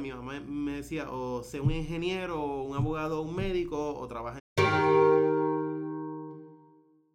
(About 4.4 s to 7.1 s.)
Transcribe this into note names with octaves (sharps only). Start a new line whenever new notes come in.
D#3 G4